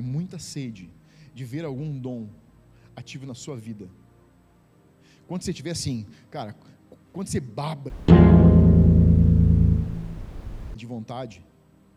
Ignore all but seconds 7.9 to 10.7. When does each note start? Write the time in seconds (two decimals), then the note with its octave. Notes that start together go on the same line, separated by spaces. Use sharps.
8.08 A1 E2 F3 G#3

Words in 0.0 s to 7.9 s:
muita sede de ver algum dom ativo na sua vida, quando você estiver assim, cara, quando você baba